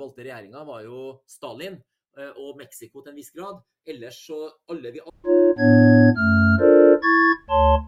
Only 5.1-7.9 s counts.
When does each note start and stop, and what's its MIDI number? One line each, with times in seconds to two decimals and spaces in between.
5.26 5.50 63
5.26 5.50 65
5.26 5.50 73
5.58 6.09 45
5.58 6.09 59
5.58 6.09 62
5.58 6.09 73
5.58 6.09 92
6.17 6.55 42
6.17 6.55 57
6.17 6.55 89
6.60 6.94 62
6.60 6.94 65
6.60 6.94 69
6.60 6.94 70
6.60 6.94 72
6.60 6.94 74
7.03 7.32 64
7.03 7.32 85
7.03 7.32 92
7.03 7.32 93
7.50 7.75 38
7.50 7.75 73
7.50 7.75 81
7.50 7.75 84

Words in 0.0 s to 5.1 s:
valgte regjeringa, var jo Stalin og Mexico til en viss grad. Ellers så alle,